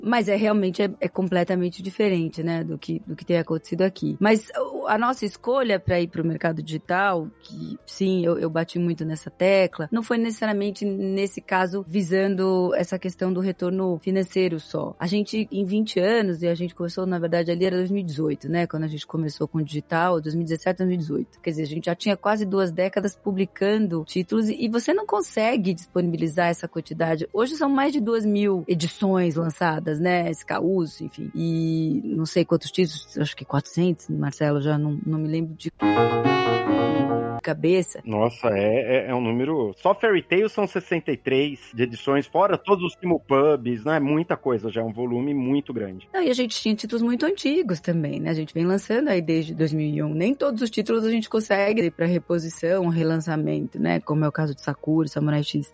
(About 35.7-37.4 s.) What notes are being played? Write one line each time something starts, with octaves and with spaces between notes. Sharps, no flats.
G#2 G#4
A#2
A#2
C#3 F#4
A#2
G#2 C#4
A#2
D#3
C#3
A#2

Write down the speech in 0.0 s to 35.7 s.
Mas é realmente é, é completamente diferente, né, do que, do que tem acontecido aqui. Mas a nossa escolha para ir para o mercado digital, que sim, eu, eu bati muito nessa tecla, não foi necessariamente nesse caso visando essa questão do retorno financeiro só. A gente, em 20 anos, e a gente começou, na verdade, ali era 2018, né, quando a gente começou com o digital, 2017, 2018. Quer dizer, a gente já tinha quase duas décadas publicando títulos e você não consegue disponibilizar essa quantidade. Hoje são mais de duas mil edições lançadas, né? SKUs, enfim. E não sei quantos títulos, acho que 400, Marcelo, já não, não me lembro de